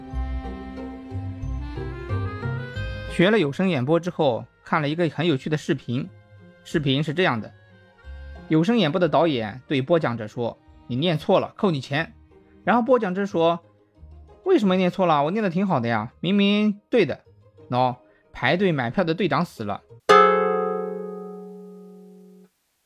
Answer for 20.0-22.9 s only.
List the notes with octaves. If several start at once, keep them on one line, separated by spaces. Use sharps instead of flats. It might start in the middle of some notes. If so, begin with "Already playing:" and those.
F#3 G#4 A4 C5